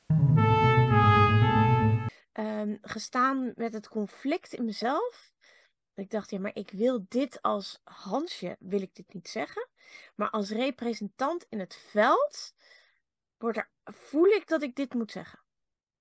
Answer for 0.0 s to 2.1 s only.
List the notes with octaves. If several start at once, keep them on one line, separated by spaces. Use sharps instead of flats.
D#3
C#3
B2
A2 A4
B2
B2
B2
A2 G#4
G#2
G#2
A2
B2 A4
A2
B2
A2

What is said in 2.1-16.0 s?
um, gestaan met het conflict in mezelf. Ik dacht, ja, maar ik wil dit als Hansje, wil ik dit niet zeggen. Maar als representant in het veld, wordt er, voel ik dat ik dit moet zeggen.